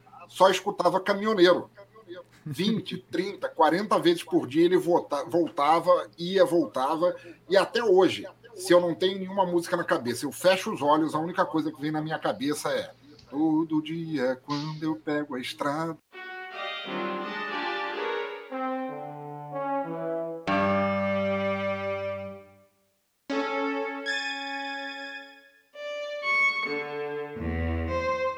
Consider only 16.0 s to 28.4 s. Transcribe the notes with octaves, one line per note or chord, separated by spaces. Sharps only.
F#4
G4 D5 D#5 F5
D#3 F#3 G3 C4 D4 F4
G#3 D4 D#5 A5
D4 F4 G4 D5 G#5 A5
D4 G#4 A#4 B4 C#5
C4
D3
C#4
E3
G2 G3
C#4 A4
C#4 G#6 A6 D#7
D5
C#6
D3
E2
C5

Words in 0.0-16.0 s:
só escutava caminhoneiro. 20, 30, 40 vezes por dia ele voltava, ia, voltava, e até hoje, se eu não tenho nenhuma música na cabeça, eu fecho os olhos, a única coisa que vem na minha cabeça é Todo dia, quando eu pego a estrada.